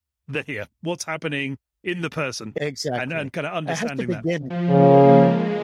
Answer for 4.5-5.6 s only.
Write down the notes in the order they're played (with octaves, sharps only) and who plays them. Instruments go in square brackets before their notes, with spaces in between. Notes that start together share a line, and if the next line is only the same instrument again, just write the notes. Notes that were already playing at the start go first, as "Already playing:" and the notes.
Already playing: [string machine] F3
[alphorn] C#3 [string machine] A#3
[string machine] G#3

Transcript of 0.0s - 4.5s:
the here. What's happening in the person. Exactly. And, and kind of understanding it has to begin that.